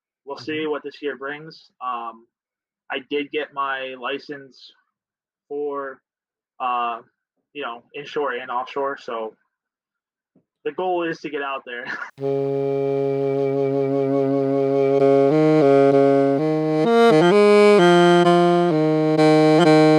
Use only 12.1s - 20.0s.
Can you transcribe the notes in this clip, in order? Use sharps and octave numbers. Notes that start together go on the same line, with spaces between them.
C#3
C#3
D#3
C#3
C#3
D#3
A#3
D#3
F3
G#3
F3
F3
D#3
D#3
F3
D#3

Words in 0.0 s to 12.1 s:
We'll mm-hmm. see what this year brings. Um, I did get my license for uh you know inshore and offshore, so the goal is to get out there.